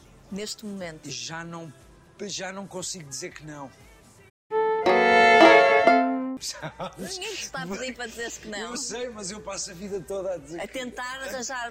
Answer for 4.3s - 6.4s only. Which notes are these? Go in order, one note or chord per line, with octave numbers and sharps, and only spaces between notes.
A4
F#3 A#3 G#4 A4 B4 F5
E4 G#4 A#4 C#5 E5
C4 F5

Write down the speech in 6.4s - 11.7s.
Ninguém te está a pedir para dizeres que não. Eu sei, mas eu passo a vida toda a dizer A que- tentar arranjar a